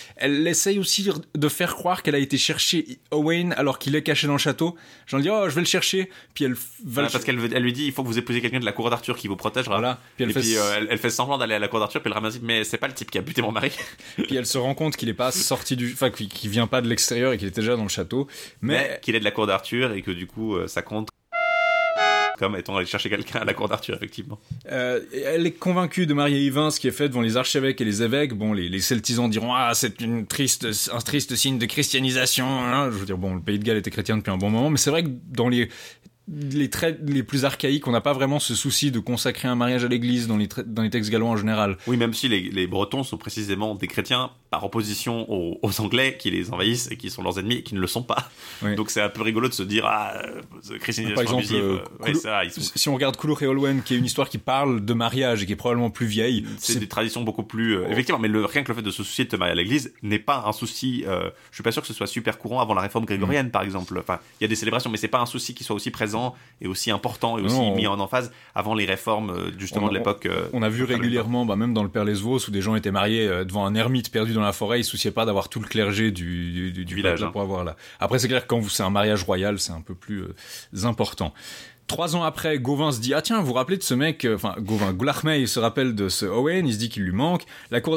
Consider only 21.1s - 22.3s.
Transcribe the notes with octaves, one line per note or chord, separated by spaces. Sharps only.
E5 F5
G#4 F#5